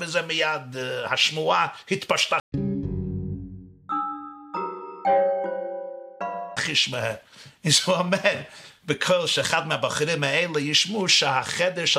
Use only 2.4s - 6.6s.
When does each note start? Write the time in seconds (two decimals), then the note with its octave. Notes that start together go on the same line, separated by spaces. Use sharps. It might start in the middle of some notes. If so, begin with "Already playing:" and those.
2.54 C#3 G3
2.83 G1 F#2
3.89 D4 D#6 E6
4.54 F#4 G4 A#4 B4 A#5 D#6
5.05 G4 C5 C#5 E5 G5
5.44 F4 C5
6.21 B4 D5 F5 B5 C#6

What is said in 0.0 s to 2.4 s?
וזה מיד, uh, השמועה התפשטה